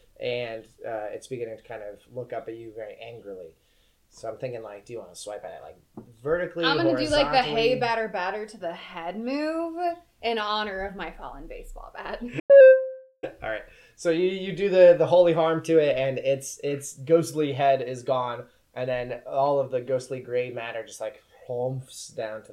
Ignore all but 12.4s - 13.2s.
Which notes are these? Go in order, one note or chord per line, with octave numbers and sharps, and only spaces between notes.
C#5
C5